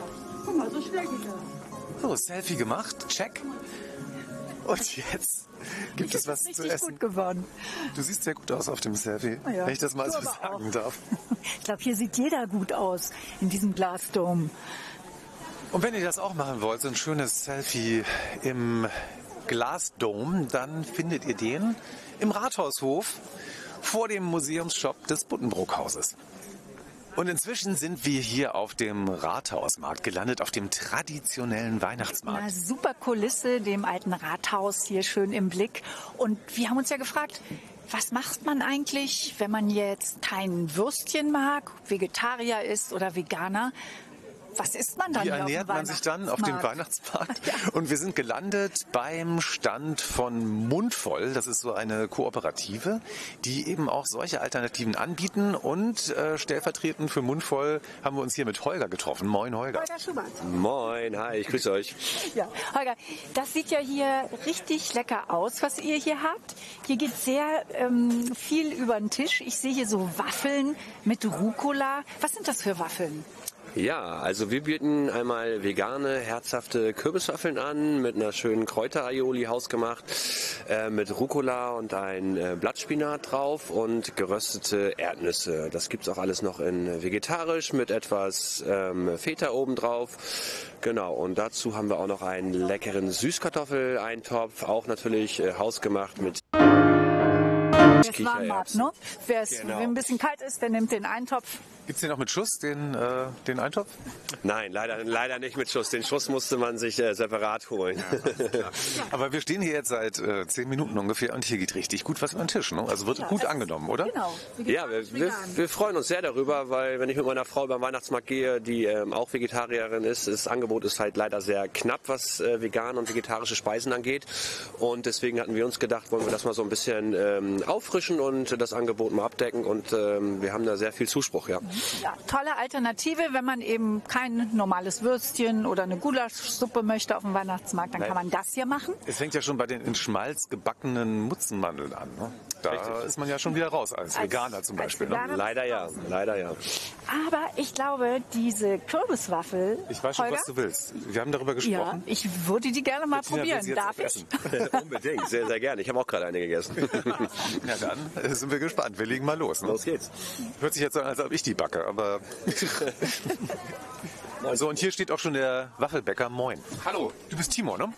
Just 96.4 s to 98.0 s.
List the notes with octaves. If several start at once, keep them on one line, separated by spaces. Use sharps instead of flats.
D#4
G#2 D#3 D4 F4
G#2 D#3
D#4
D4 F4
D3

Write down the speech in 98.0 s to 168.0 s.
Wer es warm Kichererbsen. ne? Wer es Genau. wenn ein bisschen kalt ist, der nimmt den Eintopf. Gibt's den noch mit Schuss, den, äh, den Eintopf? Nein, leider, leider nicht mit Schuss. Den Schuss musste man sich äh, separat holen. Aber wir stehen hier jetzt seit äh, zehn Minuten ungefähr und hier geht richtig gut was über den Tisch. Ne? Also wird gut angenommen, oder? Genau. Ja, wir, wir, wir freuen uns sehr darüber, weil wenn ich mit meiner Frau über den Weihnachtsmarkt gehe, die ähm, auch Vegetarierin ist, das Angebot ist halt leider sehr knapp, was äh, vegane und vegetarische Speisen angeht. Und deswegen hatten wir uns gedacht, wollen wir das mal so ein bisschen ähm, auffrischen und das Angebot mal abdecken. Und ähm, wir haben da sehr viel Zuspruch, ja. Ja, tolle Alternative, wenn man eben kein normales Würstchen oder eine Gulaschsuppe möchte auf dem Weihnachtsmarkt, dann kann man das hier machen. Es fängt ja schon bei den in Schmalz gebackenen Mutzenmandeln an. Ne? Da Richtig. ist man ja schon wieder raus, als, Als- Veganer zum Beispiel. Ne? Veganer. Leider ja, leider ja. Aber ich glaube, diese Kürbiswaffel, Ich weiß schon, Holger, was du willst. Wir haben darüber ja, gesprochen. Ich würde die gerne mal Bettina probieren. sie jetzt Darf ich? Unbedingt, sehr, sehr gerne. Ich habe auch gerade eine gegessen. Ja, dann sind wir gespannt. Wir legen mal los. Ne? Los geht's. Hört sich jetzt an, als ob ich die backe, aber. so, und hier steht auch schon der Waffelbäcker. Moin. Hallo, Du bist Timo, ne?